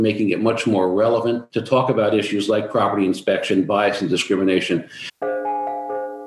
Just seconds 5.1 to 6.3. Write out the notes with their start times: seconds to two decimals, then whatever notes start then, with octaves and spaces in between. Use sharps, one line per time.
5.22 D4 G#4 C5 F5
5.45 G#5
5.67 F5
5.89 D4 G#4 C5